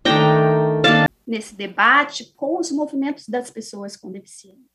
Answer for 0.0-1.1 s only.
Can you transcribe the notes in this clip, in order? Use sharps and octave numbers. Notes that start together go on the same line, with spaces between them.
D#3 A3 D4 G5 A#5
D#3 A#3 D4 F5 A5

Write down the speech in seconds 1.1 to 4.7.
nesse debate com os movimentos das pessoas com deficiência.